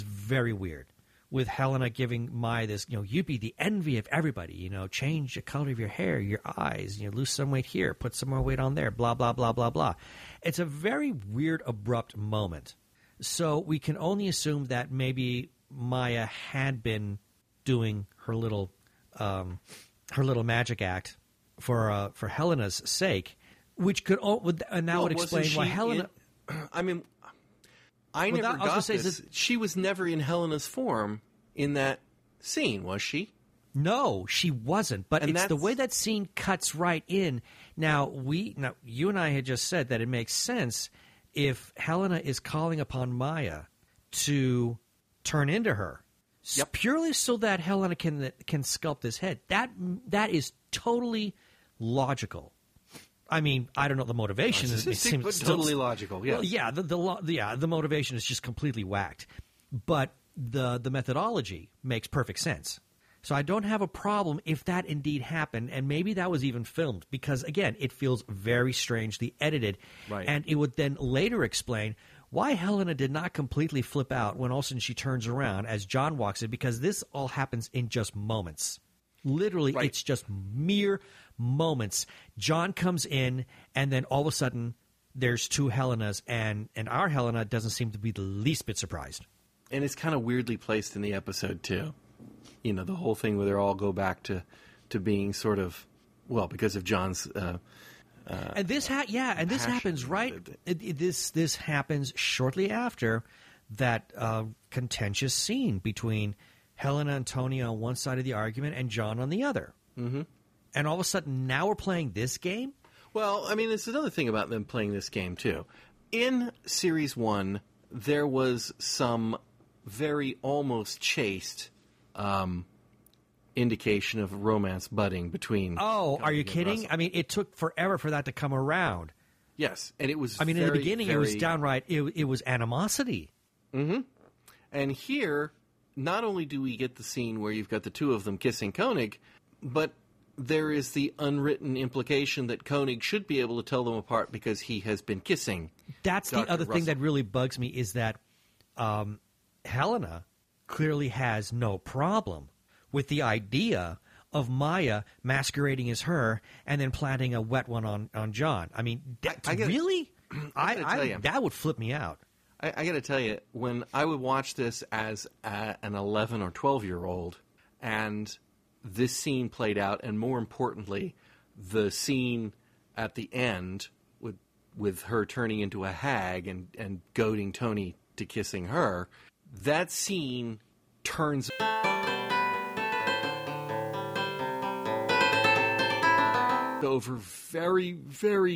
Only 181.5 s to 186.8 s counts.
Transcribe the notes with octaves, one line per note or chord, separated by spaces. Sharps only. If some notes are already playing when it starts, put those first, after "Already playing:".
Already playing: C5
A3
G3 D5
B2 C5 D5
B2 B4
B2
A3 A4
B4
A2
C5
D3 C5
D3
A2
G3
G3 C5
C3
G3
A2
A3 B4
C5
A2 C5
A4
C3 A4
C3 C5
D5
A2 E4
D4
A3
B3
C3 C4